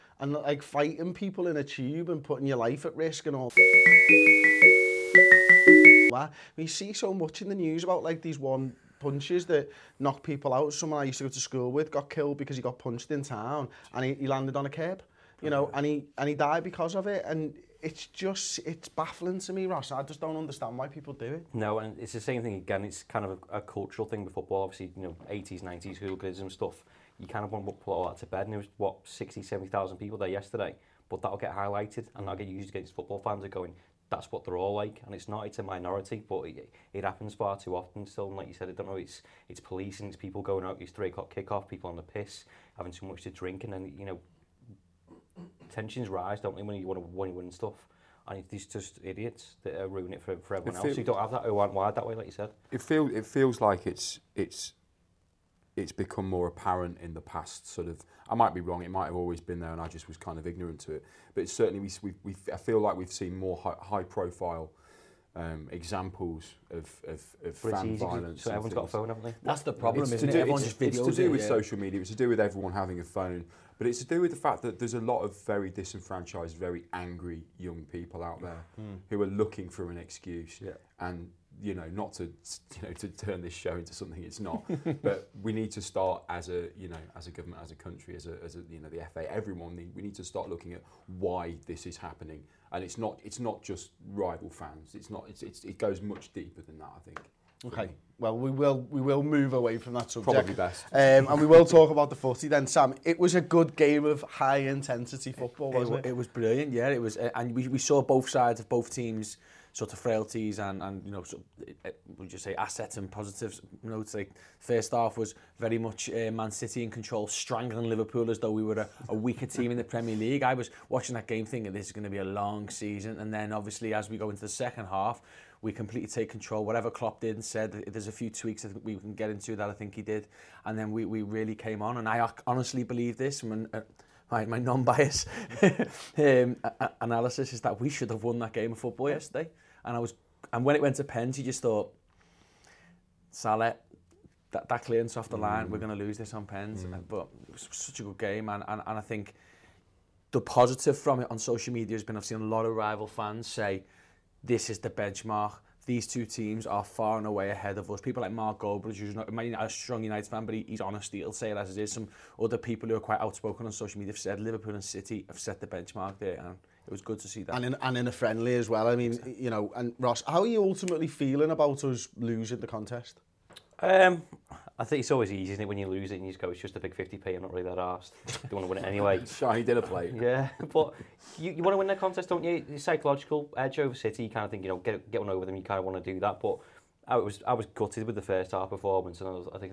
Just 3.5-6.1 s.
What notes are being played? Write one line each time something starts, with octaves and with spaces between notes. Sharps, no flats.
F#4 A#4 C#5 C#7
C#7
B6
C#7
D#4 G#4 B4 D#7
C#7
B6
F#4 A#4 C#5 C#7
F#4 C#5 B6
A#6
B6
D#4 F#4 C#5 B6
C#7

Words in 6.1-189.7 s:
that. We see so much in the news about like these one punches that knock people out. Someone I used to go to school with got killed because he got punched in town and he, he landed on a curb, you know, and he, and he died because of it. And it's just, it's baffling to me, Ross. I just don't understand why people do it. No, and it's the same thing again. It's kind of a, a cultural thing with football. Obviously, you know, 80s, 90s hooliganism stuff. You kind of want to put all that to bed. And there was, what, 60, 70,000 people there yesterday. But that'll get highlighted and that'll get used against football fans are going, that's what they're all like. And it's not, it's a minority, but it, it happens far too often still. And like you said, I don't know, it's, it's policing, it's people going out, it's three o'clock kickoff, people on the piss, having too much to drink. And then, you know, tensions rise, don't they, when you want to when you win stuff. And these just idiots that are ruining it for, for everyone It else. who don't have that, who aren't wired that way, like you said. it feel it feels like it's it's it's become more apparent in the past sort of I might be wrong it might have always been there and I just was kind of ignorant to it but it's certainly we we, we I feel like we've seen more high, high profile um, examples of of, of But fan easy, 'cause- violence so and everyone's got a phone, haven't they? That's the problem, It's isn't to it? do- Everyone it's, just videos it's to do it, with yeah. social media. It's to do with everyone having a phone. But it's to do with the fact that there's a lot of very disenfranchised, very angry young people out there who are looking for an excuse. Yeah. And you know, not to you know to turn this show into something it's not. but we need to start as a you know as a government, as a country, as a, as a you know the FA, everyone. need- We need to start looking at why this is happening. And it's not it's not just rival fans. It's not it's, it's it goes much deeper than that. I think. Okay. Well, we will we will move away from that subject. Probably best. Um, and we will talk about the footy then, Sam. It was a good game of high intensity football, It, wasn't wa- it? it was brilliant, yeah. It was, uh, and we, we saw both sides of both teams, sort of frailties and, and you know, so, uh, would you say assets and positives. You know, like first half was very much uh, Man City in control, strangling Liverpool as though we were a, a weaker team in the Premier League. I was watching that game thinking this is going to be a long season, and then obviously as we go into the second half, we completely take control. Whatever Klopp did and said, there's a few tweaks that we can get into that I think he did, and then we, we really came on. And I honestly believe this from uh, my, my non-bias um, analysis is that we should have won that game of football yesterday. And I was, and when it went to pens, he just thought, Salah, that, that clearance off the mm. line, we're mm. going to lose this on pens. Mm. But it was such a good game, and, and, and I think the positive from it on social media has been I've seen a lot of rival fans say, this is the benchmark. These two teams are far and away ahead of us. People like Mark Goldbridge, who's not, not a strong United fan, but he, he's honest, he'll say it as it is. Some other people who are quite outspoken on social media have said Liverpool and City have set the benchmark there. And it was good to see that. and in, and in a friendly as well. I mean, you know, and Ross, how are you ultimately feeling about us losing the contest? Um, I think it's always easy, isn't it, when you lose it and you just go, it's just a big 50p, I'm not really that arsed. Don't want to win it anyway. Shiny dinner plate. Yeah, but you, you want to win that contest, don't you? It's psychological edge over City. You kind of think, you know, get get one over them. You kind of want to do that. But I was I was gutted with the first half performance, and I, was, I think